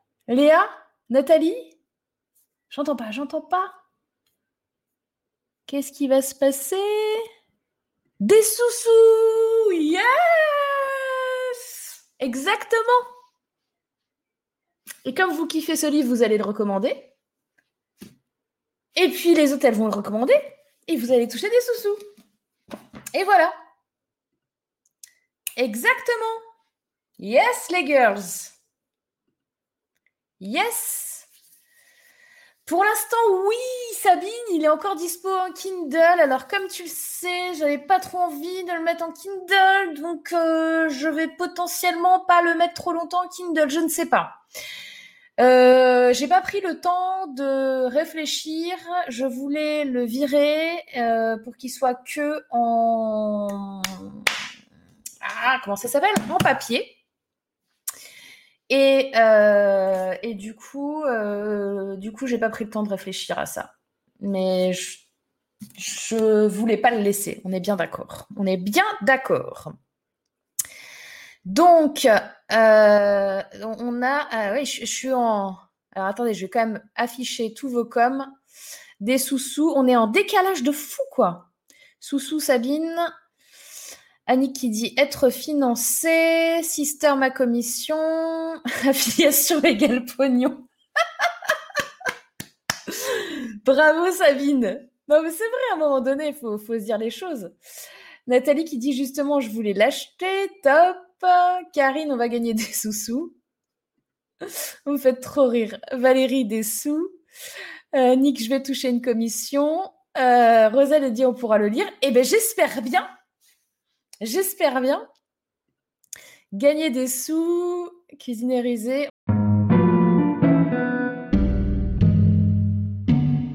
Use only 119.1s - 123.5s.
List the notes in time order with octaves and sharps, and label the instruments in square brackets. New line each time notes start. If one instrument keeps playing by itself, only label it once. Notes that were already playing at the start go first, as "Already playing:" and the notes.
[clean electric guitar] G#2
F3 F#3 A3 A#3 F4 B4
D4
E3 C#4 E4 C5 E5
B3
[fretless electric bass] D#1 A#1 G3 D4
G2 D#3 E3 G#3
D3 F#3 A#3 B3